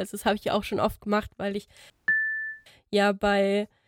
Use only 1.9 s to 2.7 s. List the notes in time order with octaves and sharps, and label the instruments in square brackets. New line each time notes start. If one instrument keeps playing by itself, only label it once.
[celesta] A6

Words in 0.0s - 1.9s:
Also das habe ich ja auch schon oft gemacht, weil ich